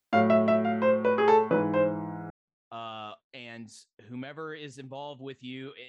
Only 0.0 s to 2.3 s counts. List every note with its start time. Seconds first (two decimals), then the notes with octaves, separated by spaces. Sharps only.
0.13 A2 F5
0.15 F#3
0.30 E5
0.48 E5
0.65 F5
0.82 C5
1.05 B4
1.18 G#4
1.28 A4
1.51 G#2 E3 B4
1.74 C5